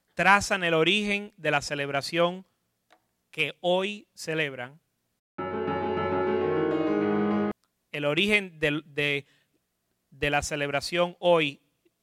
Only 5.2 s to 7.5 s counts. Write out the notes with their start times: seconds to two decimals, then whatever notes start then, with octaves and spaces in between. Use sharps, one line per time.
5.38 F#2
5.53 A3
5.67 F#2
5.82 A3
5.97 F#2
6.12 F#2
6.27 A3
6.41 D#3
6.56 E3
6.71 D#4
6.87 G#3
7.01 G#2
7.15 E3
7.31 G#3